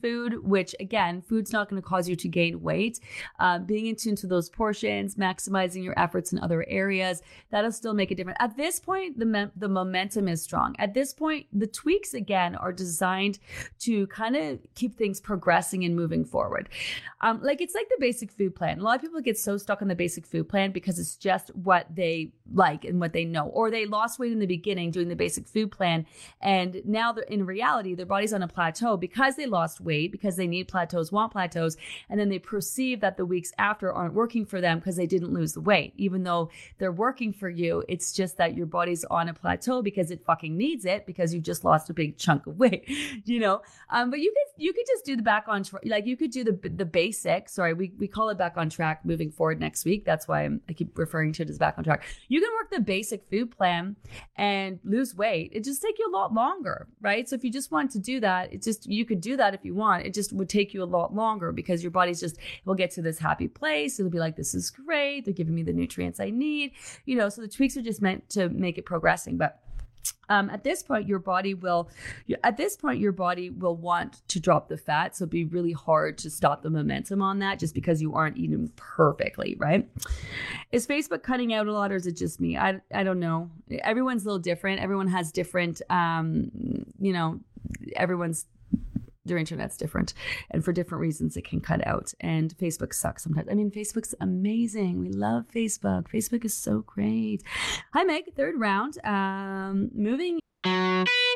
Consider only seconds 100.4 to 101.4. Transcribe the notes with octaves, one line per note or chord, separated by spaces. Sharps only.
F#3
B4